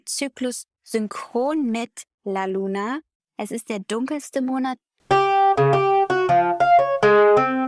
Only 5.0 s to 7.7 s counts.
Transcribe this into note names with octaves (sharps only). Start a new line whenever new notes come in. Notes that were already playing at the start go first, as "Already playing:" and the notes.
G4
C#3
G4
F#4
F3
F5
C#5
G#3
C4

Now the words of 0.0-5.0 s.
Zyklus synchron mit La Luna, es ist der dunkelste Monat